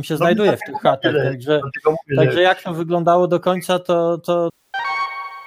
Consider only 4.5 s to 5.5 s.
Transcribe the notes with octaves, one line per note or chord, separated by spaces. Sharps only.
G5
A#5
C#6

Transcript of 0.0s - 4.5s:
się znajduje w tych chatach, że- także, mówię, także że, jak to wyglądało do końca, to, to,